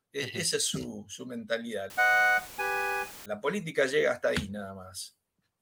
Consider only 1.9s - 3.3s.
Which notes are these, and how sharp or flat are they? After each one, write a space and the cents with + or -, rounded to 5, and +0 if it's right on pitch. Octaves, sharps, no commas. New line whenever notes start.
C5 -25 D#5 -5 F#5 +0
G4 +0 B4 +0 G#5 +0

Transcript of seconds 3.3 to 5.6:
La política llega hasta ahí nada más.